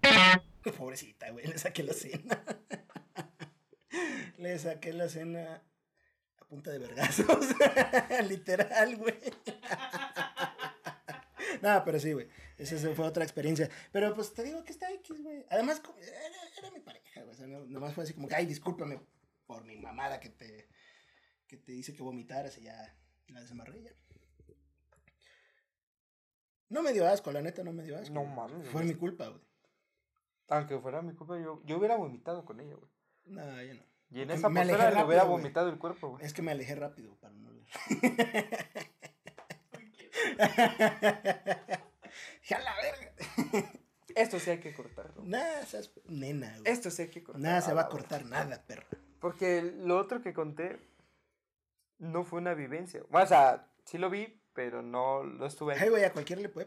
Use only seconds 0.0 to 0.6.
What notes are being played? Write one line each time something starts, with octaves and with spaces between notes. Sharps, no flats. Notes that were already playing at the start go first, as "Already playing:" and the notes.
C#4
A3
F#3